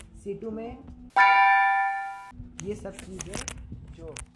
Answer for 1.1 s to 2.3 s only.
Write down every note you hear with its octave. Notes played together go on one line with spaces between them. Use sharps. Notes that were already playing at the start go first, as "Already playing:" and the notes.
G5 B5 F6 A6 C#7 D7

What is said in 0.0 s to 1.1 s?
सी टू में